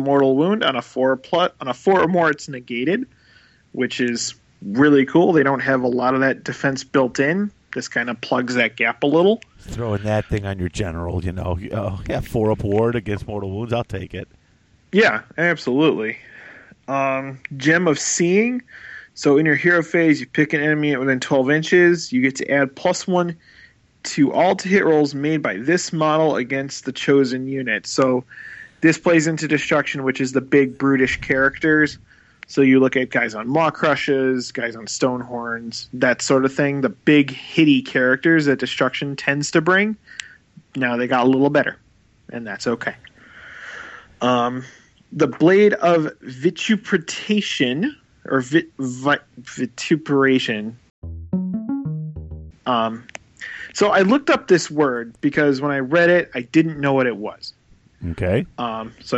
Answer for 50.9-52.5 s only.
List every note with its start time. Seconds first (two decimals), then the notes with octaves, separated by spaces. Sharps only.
51.03 E2
51.33 F#3
51.54 A3
51.69 C#4
51.85 D#3
52.16 D#2
52.31 D#2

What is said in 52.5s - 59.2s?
Um, so I looked up this word because when I read it, I didn't know what it was. Okay. Um, so